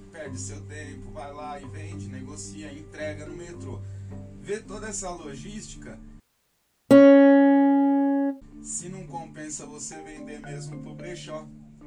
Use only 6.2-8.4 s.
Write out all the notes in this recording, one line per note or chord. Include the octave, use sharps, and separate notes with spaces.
C#4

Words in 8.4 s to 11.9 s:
se não compensa você vender mesmo pro brechó.